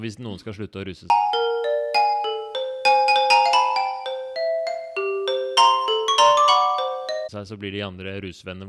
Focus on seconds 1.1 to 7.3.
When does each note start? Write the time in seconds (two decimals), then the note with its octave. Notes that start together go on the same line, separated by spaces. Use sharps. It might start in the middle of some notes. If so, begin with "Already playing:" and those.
Already playing: F#5 G#5 A#5
1.33 A#4
1.64 D5
1.94 F5 G#5
2.24 A4
2.55 C5
2.85 C5 G#5
3.08 G#5
3.16 C5
3.30 G#5 A#5
3.46 F5
3.53 A5 B5
3.76 G5
4.06 C5
4.36 E5
4.67 F5
4.97 G4
5.28 C5
5.57 F5 A#5 C6
5.88 A4
6.08 C#6
6.18 D5 A#5 C6
6.37 D6
6.48 F#5 B5 C#6
6.78 C5
7.09 D#5